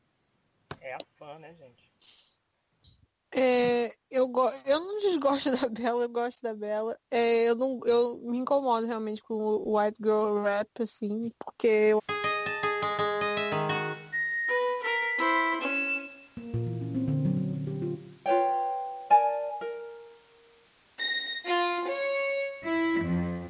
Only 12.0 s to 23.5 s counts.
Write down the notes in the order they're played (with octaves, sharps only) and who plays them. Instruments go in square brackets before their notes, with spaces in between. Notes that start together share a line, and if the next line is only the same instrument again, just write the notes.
[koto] G#4
D#5
A5
G#4
G#3
G#3
D#5
E5
D#3
F#4
[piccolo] A#6
[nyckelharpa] B4
[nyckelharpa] A#4 [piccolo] B6
[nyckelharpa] E4 C5
[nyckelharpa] C#4 [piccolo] E7
[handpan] A#3
A#2
E3
C#4
C4
D3
F#3
D3
F#3
G4
F4
[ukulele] F4 B4 C#5 G5
A#4 D5 G#5 A5
A#4
[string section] A#6
F4
C#5
E4
F2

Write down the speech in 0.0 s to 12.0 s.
É a fã, né, gente? É, eu, go eu não desgosto da Bela, eu gosto da Bela. É, eu, não, eu me incomodo realmente com o White Girl Rap, assim, porque eu